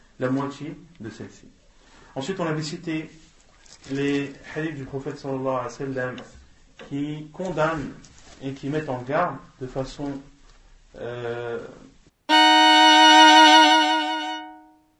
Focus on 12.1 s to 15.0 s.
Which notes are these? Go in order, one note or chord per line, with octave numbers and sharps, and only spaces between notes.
D#4 F#5